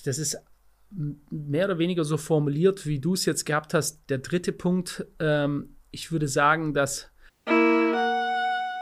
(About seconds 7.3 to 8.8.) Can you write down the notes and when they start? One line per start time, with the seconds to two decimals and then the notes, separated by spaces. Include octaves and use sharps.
7.47 A#3 E4
7.96 F#5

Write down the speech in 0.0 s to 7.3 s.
Das ist mehr oder weniger so formuliert, wie du es jetzt gehabt hast. Der dritte Punkt, ähm, ich würde sagen, dass